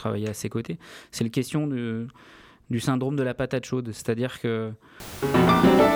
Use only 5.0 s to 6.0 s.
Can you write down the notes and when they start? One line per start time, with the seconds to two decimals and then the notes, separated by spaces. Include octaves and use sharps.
5.22 C#3
5.34 F2 B2
5.47 A#1 D6
5.63 F#3 G3 C4 D4
5.79 D4 A4 D5 E5